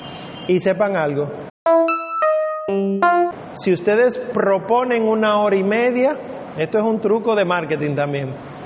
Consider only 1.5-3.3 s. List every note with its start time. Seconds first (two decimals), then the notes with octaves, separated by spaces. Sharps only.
1.66 E4
1.88 E6
2.22 D#5
2.68 G3
3.02 F4